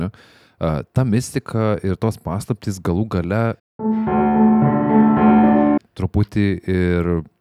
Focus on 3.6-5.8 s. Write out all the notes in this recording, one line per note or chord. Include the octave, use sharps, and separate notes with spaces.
A3
D2
A3
D3
A3
D2
D4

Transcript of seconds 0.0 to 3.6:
Ne? Ta mistika ir tos paslaptys galų gale